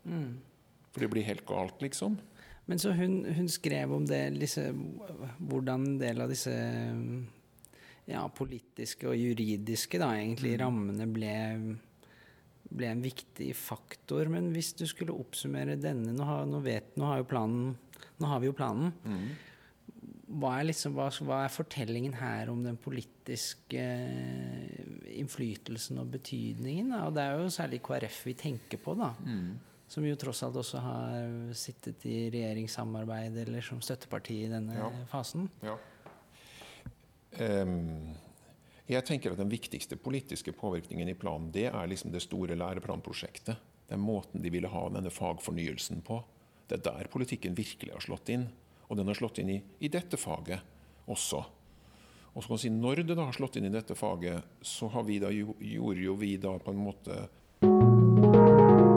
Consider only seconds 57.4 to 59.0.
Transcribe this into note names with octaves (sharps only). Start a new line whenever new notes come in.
G#3 F#4
A#2
F3
G#3
G#4
G#3 A#4
D3 A#4
G#4
G#3 F#4
F4